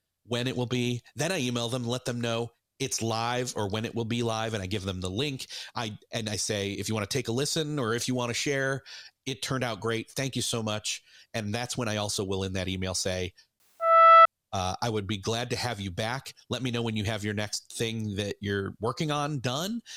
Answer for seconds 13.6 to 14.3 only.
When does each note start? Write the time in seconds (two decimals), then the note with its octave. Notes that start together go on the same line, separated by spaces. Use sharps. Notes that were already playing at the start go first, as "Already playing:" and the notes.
13.82 E5